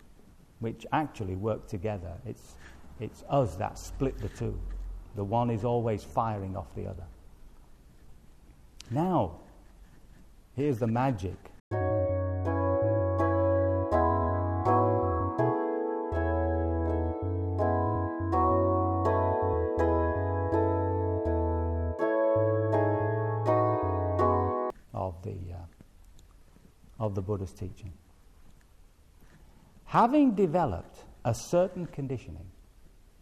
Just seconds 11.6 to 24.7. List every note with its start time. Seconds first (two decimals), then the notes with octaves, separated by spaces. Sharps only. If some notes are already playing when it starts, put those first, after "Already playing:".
11.71 G#2 D#4 F#4 C#5
11.80 F#2
11.90 G#2
11.99 F#2
12.09 F#2
12.45 C#4 E4 B4
12.82 G#2
13.00 F#2
13.18 C#4 E4 B4
13.91 E2 G#3 B3 E4
14.10 F#2
14.22 E2
14.29 F#2
14.65 G#2 F#3 B3 E4 B4
15.02 F#2
15.11 E2
15.20 F#2
15.38 B2 A3 E4 G#4
16.12 E2 E4 G#4 C#5 E5
16.85 D#4 A4 E5
17.22 F#2
17.58 G#3 B3 E4
17.86 G#2
17.95 F#2
18.20 F#2
18.32 E2 F#3 B3 F#4
18.50 F#2
19.05 A3 E4 B4 D#5
19.42 F#2
19.53 E2
19.77 E2 E4 G#4 B4 D#5
20.15 F#2
20.52 F#2 E4 A4 D#5
21.25 E2 E4 B4 D#5
21.99 A3 E4 A4 C#5
22.35 G#2
22.72 A3 D#4 G#4
23.00 G#2
23.09 A2
23.46 D#4 F#4 B4 D#5
23.83 F#2
24.19 G#3 B3 F#4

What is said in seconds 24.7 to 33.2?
of the, uh, of the Buddha's teaching. Having developed a certain conditioning,